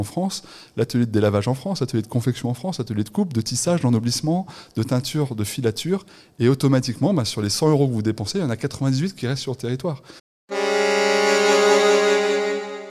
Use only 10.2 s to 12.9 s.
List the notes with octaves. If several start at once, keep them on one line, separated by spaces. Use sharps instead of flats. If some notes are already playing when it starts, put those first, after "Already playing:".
G3 G#3 C#4